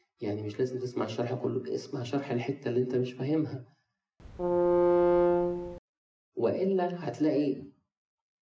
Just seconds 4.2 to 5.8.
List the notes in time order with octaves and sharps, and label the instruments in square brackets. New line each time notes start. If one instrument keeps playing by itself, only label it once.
[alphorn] F3